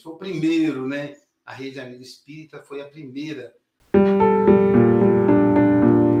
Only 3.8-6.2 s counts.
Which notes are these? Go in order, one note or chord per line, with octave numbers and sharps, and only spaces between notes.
G3
A4
G3
A#2
G3
D4
D4
A#2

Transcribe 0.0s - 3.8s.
Foi o primeiro, né? A Rede Amigo Espírita foi a primeira